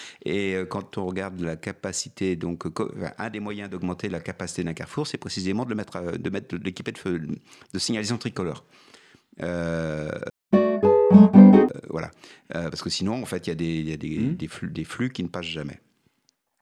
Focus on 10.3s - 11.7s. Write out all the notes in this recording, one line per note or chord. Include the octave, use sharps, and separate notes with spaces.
A3 F#4 D5
G#4 B4 A5
F#3 G#3 A3
G3 B3 D4 G#4 A#4 C5
C4 D#4 F#4 G#4 A4